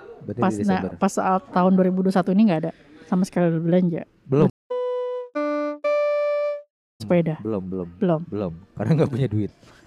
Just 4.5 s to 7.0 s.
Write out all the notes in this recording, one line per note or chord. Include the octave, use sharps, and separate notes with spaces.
B4
D4
D5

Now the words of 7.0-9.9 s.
sepeda. Belum, belum. Belum. Belum. Karena enggak punya duit.